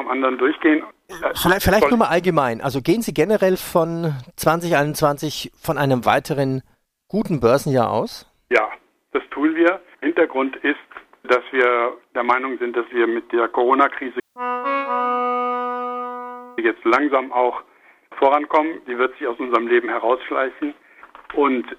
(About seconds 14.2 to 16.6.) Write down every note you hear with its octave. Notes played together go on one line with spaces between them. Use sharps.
B3
C#4
B3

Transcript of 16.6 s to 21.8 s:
jetzt langsam auch vorankommen. Die wird sich aus unserem Leben herausschleichen. Und